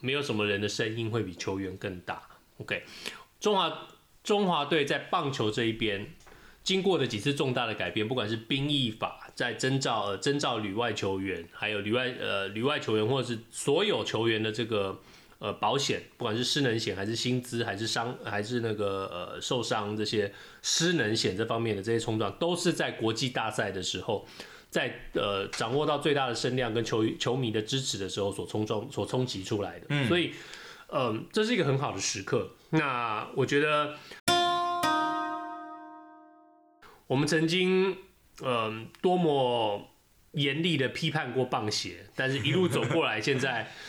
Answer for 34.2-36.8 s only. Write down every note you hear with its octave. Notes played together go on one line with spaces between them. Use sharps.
F4
D#4